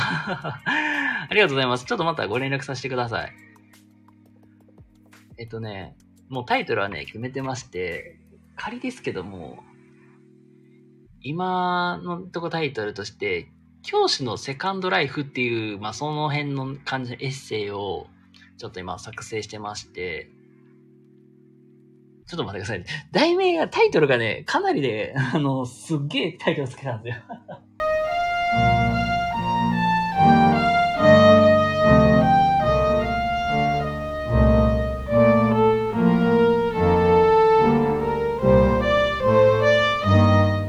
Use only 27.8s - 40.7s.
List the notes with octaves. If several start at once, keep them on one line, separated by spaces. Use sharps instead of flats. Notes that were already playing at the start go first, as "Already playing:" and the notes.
Already playing: D#5
F5
C2 A#2 F3 A#3
F5
A#2 F3 A#3 A#5
A5
F2 D#3 G3 A#3 G5
F5
G2 D3 A3 D#5
D#5
D2 C3 F3 A3
G5
C2 A#2 A3 D#5
F5
D2 D3 A3
D#5
C2 A#2 A3
A#2 A3 D5
A4
A2 F3 A#3 A#4
F2 D#3 A#3 A4
D2 D3 G3 A#3
A#4
C2 A#2 G3 C5
D5
A2 A3 C5
D5
G2 D#3 A#3 D#5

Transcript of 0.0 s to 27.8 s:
ありがとうございます。ちょっとまたご連絡させてください。えっとね、もうタイトルはね、決めてまして、仮ですけども、今のとこタイトルとして、教師のセカンドライフっていう、まあその辺の感じのエッセイを、ちょっと今作成してまして、ちょっと待ってくださいね。題名が、タイトルがね、かなりね、 あの、すっげえタイトルつけたんですよ。